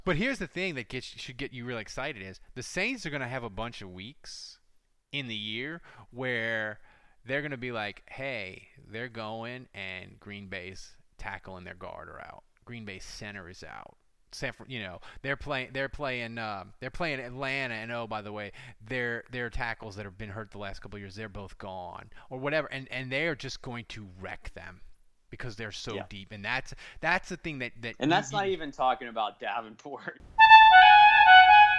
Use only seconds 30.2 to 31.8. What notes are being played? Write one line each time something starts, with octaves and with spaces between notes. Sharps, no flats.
A5
A5
F#5
G#5
A5
G#5
F#5
G#5